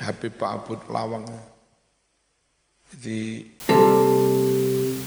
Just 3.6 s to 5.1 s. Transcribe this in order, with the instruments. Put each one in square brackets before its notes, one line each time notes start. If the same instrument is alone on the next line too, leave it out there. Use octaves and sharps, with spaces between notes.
[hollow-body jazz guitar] C3 G3 A#3 [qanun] A4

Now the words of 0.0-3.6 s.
Habib Pak Abud Lawang. Di